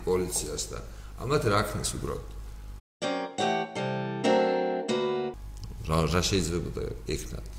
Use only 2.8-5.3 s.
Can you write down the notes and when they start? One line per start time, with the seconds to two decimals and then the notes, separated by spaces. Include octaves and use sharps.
3.02 F#3 C4 C#4 A#4 D5
3.38 E3 A3 G4 C#5 F#5
3.75 C3 E3 G3 A4
4.24 F#3 A3 C4 D4 A#4 E5
4.88 D2 A#3 F#4 B4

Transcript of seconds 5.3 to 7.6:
რა რა შეიძლება ექნა